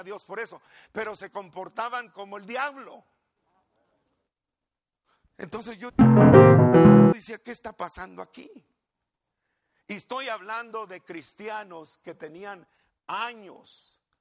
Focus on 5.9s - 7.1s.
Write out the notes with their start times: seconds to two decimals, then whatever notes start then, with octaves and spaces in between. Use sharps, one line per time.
5.99 C3 A3 C4
6.16 F2 D3 G#3
6.33 A2 C3 D#3 A#3 C4 G4
6.58 B2
6.73 E3 F#3
6.85 C3 G#3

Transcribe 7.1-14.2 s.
decía, ¿qué está pasando aquí? Y estoy hablando de cristianos que tenían años